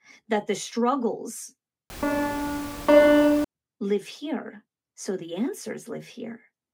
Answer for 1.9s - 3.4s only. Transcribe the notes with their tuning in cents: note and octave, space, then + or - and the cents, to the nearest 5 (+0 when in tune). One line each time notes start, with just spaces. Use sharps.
D4 -25
D4 +5